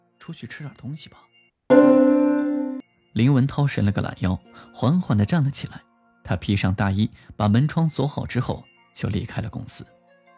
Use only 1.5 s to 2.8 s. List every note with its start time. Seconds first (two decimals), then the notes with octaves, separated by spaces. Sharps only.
1.70 C4 D4